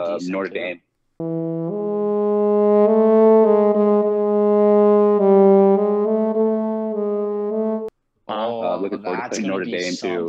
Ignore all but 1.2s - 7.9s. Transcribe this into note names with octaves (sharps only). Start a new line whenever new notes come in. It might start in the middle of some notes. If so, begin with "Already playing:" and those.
Already playing: E3
G#3
A3
G#3
G#3
G#3
G3
G#3
A3
A3
G#3
A3